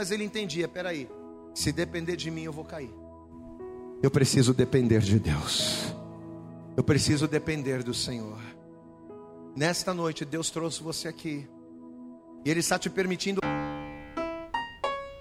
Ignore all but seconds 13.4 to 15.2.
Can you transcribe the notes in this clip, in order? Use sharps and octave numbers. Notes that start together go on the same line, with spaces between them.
D2
E4
A#5
C#5